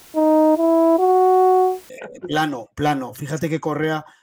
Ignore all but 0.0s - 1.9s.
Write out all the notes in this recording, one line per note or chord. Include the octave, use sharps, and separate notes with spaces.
D#4
E4
F#4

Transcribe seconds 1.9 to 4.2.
plano, plano. Fíjate que Correa,